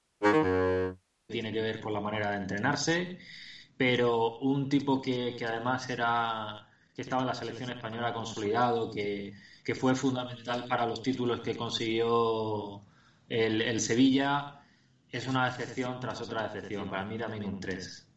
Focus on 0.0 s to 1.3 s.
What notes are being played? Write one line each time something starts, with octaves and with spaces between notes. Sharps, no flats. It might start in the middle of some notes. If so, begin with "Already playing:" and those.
G#2
D#3
F#2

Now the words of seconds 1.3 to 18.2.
tiene que ver con la manera de entrenarse, pero un tipo que, que además era que estaba en la selección española consolidado, que, que fue fundamental para los títulos que consiguió el, el Sevilla, es una decepción tras otra decepción. Para mí también un 3.